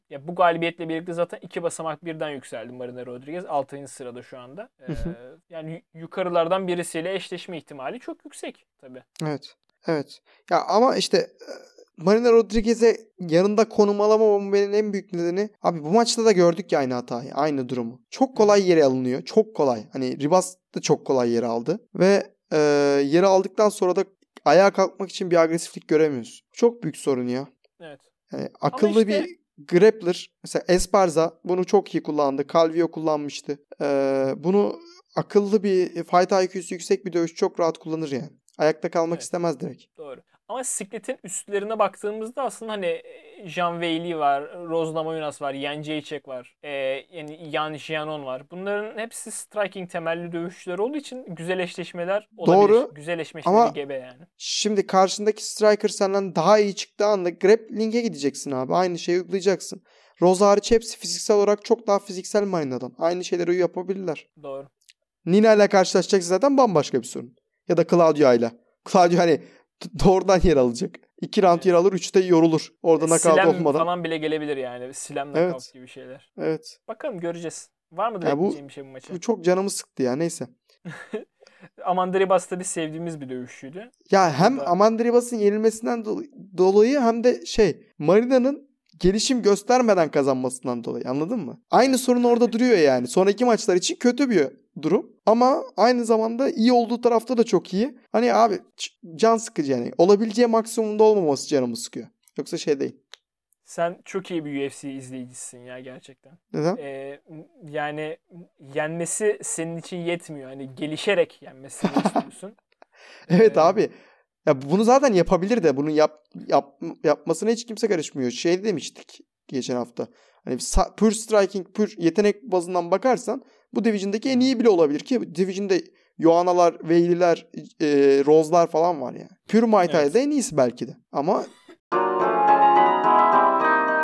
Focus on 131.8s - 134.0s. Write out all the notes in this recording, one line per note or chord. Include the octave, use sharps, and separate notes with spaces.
F#3 A#3 D4 F4
F3 A3 C#4 F4
G#3 C#4 F4 A5
A#5
F#3 B3 D#4 B5
A#5
G#3 B3 E4
E5
G3 C4 E4
A#3 D#4 D#5
D#4